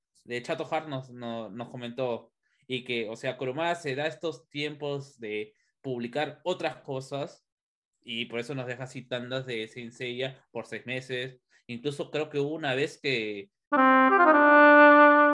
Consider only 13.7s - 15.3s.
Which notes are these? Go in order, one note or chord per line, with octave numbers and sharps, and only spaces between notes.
D4
C4
G4
F4
D#4
D4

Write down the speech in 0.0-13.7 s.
de Chato Hart nos, no- nos comentó. Y que, o sea, Kurumada se da estos tiempos de publicar otras cosas y por eso nos deja así tandas de Senseiya por seis meses. Incluso creo que hubo una vez que